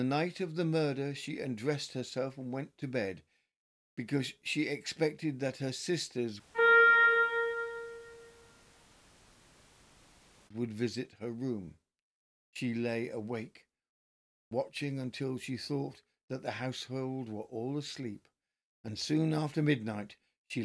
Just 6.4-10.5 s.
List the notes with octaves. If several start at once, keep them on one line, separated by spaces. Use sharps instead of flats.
A#4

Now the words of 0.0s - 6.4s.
the night of the murder, she undressed herself and went to bed because she expected that her sisters